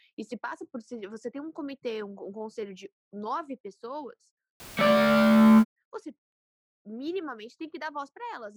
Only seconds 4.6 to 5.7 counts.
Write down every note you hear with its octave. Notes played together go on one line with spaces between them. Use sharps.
A3 D5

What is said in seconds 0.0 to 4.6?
E se passa por. você tem um comitê, um, um conselho de nove pessoas,